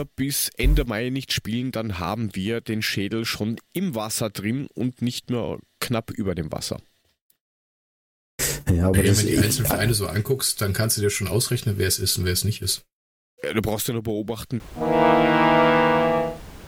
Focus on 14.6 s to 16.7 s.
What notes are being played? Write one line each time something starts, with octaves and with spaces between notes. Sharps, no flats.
D#3 E3 A#3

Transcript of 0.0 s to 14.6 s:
bis Ende Mai nicht spielen, dann haben wir den Schädel schon im Wasser drin und nicht nur knapp über dem Wasser. Ja, aber ja, wenn du die einzelnen Vereine so anguckst, dann kannst du dir schon ausrechnen, wer es ist und wer es nicht ist. Du brauchst ja nur beobachten,